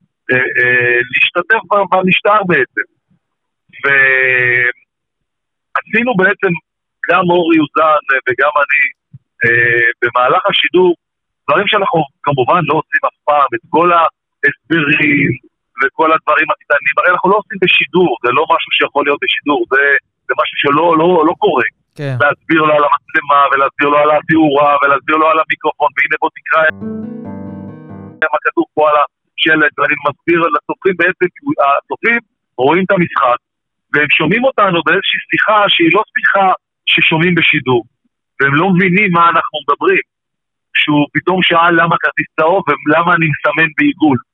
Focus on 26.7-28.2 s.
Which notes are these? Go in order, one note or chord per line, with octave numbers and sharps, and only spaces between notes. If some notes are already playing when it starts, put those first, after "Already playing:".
Already playing: G2
D#3 A3
D#3 B3
G2
D#3
D#3
G2